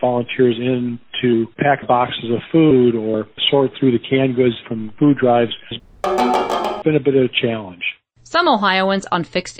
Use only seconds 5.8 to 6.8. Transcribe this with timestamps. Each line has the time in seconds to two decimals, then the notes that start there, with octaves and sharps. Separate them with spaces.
6.04 F#3 G3
6.18 B3 A4 A#4
6.34 C#3 A#4
6.50 A3 D4 F4
6.64 G#3